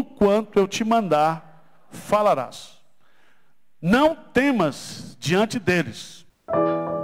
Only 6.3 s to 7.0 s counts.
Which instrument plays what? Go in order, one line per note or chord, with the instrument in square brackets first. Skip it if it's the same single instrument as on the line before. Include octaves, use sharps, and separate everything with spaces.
[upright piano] E5
[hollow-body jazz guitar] E3 B3 E4 G#4 [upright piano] D5
[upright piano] D5